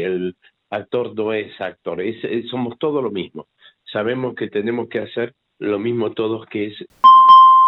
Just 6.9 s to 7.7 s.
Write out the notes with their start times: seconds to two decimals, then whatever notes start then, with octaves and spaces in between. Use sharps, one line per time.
7.04 C6
7.29 C6